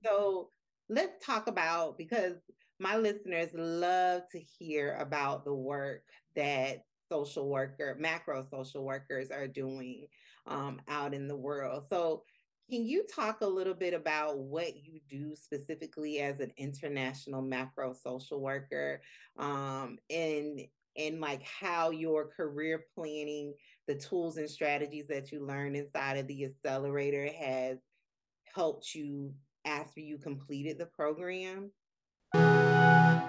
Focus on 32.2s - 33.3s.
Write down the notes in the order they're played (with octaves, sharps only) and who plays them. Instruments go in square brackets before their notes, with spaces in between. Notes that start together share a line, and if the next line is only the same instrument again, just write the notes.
[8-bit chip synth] C3 E3 [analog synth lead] G#4 [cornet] F#5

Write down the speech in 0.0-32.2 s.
So let's talk about because my listeners love to hear about the work that social worker, macro social workers are doing um, out in the world. So can you talk a little bit about what you do specifically as an international macro social worker um, and and like how your career planning, the tools and strategies that you learned inside of the accelerator has helped you after you completed the program?